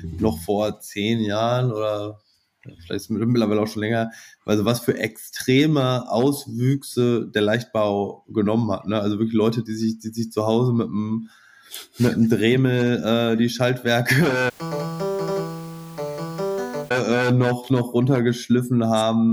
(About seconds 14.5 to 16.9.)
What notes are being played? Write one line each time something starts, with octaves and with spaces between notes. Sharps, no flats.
E3
D3
E3
G3
E3
G3
E3
D3
E3
G3
B3
D3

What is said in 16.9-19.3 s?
äh, noch noch runtergeschliffen haben.